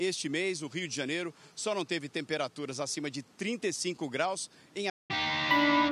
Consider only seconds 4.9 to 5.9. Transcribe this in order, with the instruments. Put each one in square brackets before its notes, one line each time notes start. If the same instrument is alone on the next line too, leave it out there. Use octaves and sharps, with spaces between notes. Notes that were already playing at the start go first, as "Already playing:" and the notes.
[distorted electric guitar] D#4 G4
[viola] D4 [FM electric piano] B5